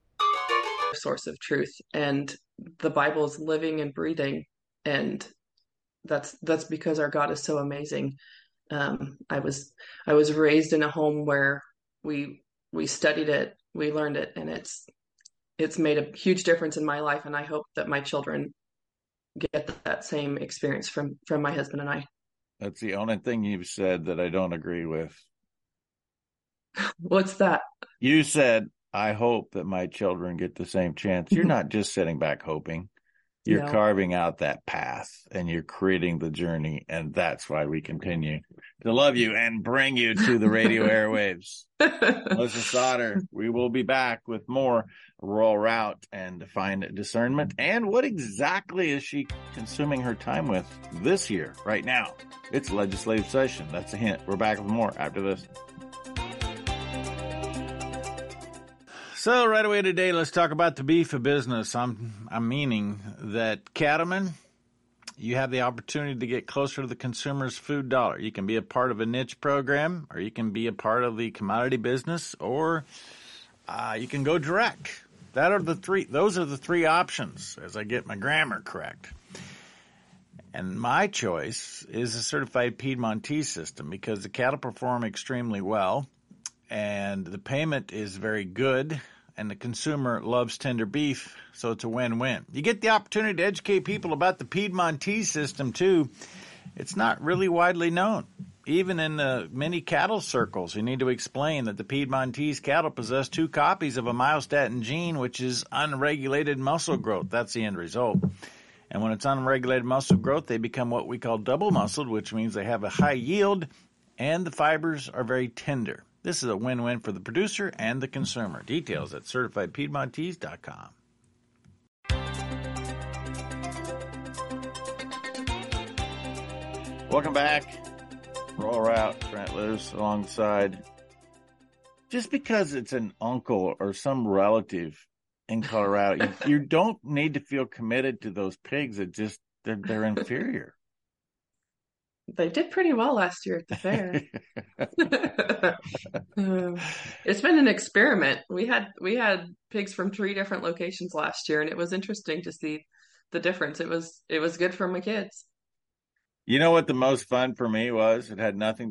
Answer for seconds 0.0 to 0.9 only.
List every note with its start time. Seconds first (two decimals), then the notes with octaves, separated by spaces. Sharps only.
0.20 G#4 D6 D#6
0.33 C#5 F#5 C6
0.49 F4 A#4 C#5 D5
0.63 G#4 A4 C6
0.78 B3 G#4 D5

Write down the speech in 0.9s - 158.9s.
source of truth, and the Bible is living and breathing, and that's that's because our God is so amazing. Um, I was I was raised in a home where we we studied it, we learned it, and it's it's made a huge difference in my life, and I hope that my children get that same experience from from my husband and I. That's the only thing you've said that I don't agree with. What's that? You said, I hope that my children get the same chance. You're not just sitting back hoping. You're no. carving out that path and you're creating the journey. And that's why we continue to love you and bring you to the radio airwaves. Melissa Sauter, we will be back with more rural route and find discernment. And what exactly is she consuming her time with this year, right now? It's legislative session. That's a hint. We're back with more after this. So right away today, let's talk about the beef of business. I'm I'm meaning that cattlemen, you have the opportunity to get closer to the consumer's food dollar. You can be a part of a niche program, or you can be a part of the commodity business, or uh, you can go direct. That are the three. Those are the three options. As I get my grammar correct. And my choice is a certified Piedmontese system because the cattle perform extremely well and the payment is very good and the consumer loves tender beef, so it's a win-win. You get the opportunity to educate people about the Piedmontese system too. It's not really widely known. Even in the many cattle circles, you need to explain that the Piedmontese cattle possess two copies of a myostatin gene, which is unregulated muscle growth. That's the end result. And when it's unregulated muscle growth, they become what we call double muscled, which means they have a high yield and the fibers are very tender. This is a win-win for the producer and the consumer. Details at certifiedpiedmontese.com. Welcome back. Rural Route Trent Loos alongside. Just because it's an uncle or some relative in Colorado. you, you, don't need to feel committed to those pigs. It just they're, they're inferior. They did pretty well last year at the fair. um, it's been an experiment. We had we had pigs from three different locations last year, and it was interesting to see the difference. It was it was good for my kids. You know what the most fun for me was? It had nothing